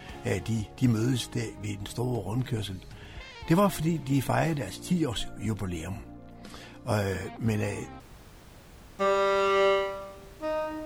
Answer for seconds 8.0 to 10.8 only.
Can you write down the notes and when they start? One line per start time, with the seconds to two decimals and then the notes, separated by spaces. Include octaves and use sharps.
9.00 G3
10.41 D#4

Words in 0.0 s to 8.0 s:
de, de mødes der ved den store rundkørsel. Det var fordi, de fejrede deres 10-års jubilæum. Og, men øh,